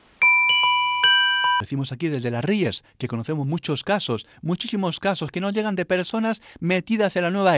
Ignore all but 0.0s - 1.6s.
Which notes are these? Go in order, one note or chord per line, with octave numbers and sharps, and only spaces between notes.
B5 D7
F#7
B5
G6 F#7
B5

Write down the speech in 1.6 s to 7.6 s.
decimos aquí desde las Ríes, que conocemos muchos casos, muchísimos casos que no llegan de personas metidas en la nueva